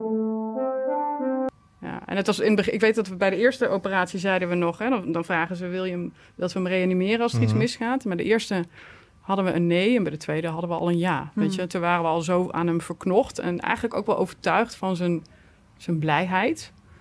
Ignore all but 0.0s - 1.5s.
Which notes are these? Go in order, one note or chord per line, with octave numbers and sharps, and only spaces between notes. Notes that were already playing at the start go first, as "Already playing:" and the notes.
Already playing: A3
C4
D4
C4